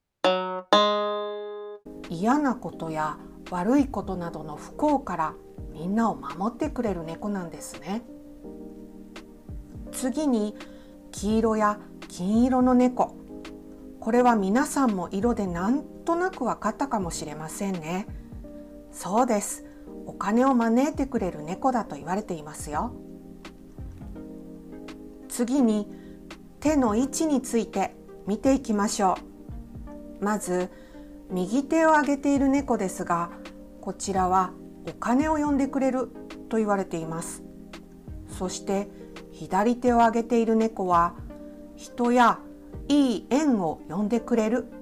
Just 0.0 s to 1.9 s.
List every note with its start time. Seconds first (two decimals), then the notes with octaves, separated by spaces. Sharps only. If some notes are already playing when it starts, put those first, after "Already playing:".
0.24 F#3
0.73 G#3